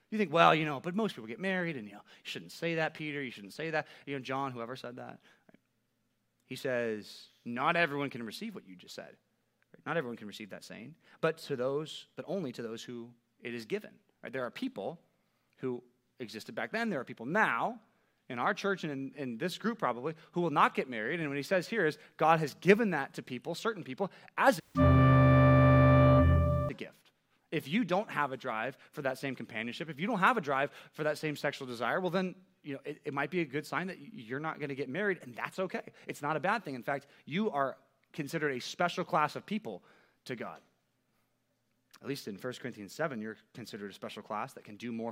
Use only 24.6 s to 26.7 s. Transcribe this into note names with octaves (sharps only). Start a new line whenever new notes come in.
E2 C3 D5